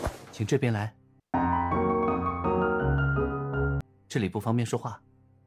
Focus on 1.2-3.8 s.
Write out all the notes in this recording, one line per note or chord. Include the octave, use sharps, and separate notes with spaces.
F2 A#5
B5
D#3 F#3 A#3 C#6
C#6
C#6
F2 D#6
C#6
D#3 F#3 A#3 D#6
F6
C#2 F#6
F6
C#3 G#3 B3 D#6
C#2 F6